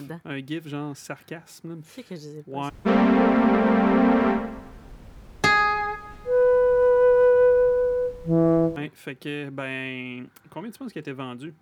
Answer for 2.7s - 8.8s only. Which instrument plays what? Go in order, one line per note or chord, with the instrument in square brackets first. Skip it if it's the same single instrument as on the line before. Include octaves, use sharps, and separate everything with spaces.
[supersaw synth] G3 A3 A#3 C4
[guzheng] G#4
[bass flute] B4
E3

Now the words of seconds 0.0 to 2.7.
un gif genre sarcasme. Tu sais que je les ai pas.